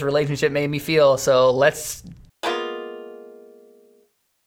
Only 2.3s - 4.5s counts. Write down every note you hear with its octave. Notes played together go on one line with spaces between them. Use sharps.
G#3 A#3 B3 F4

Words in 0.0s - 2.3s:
relationship made me feel, so let's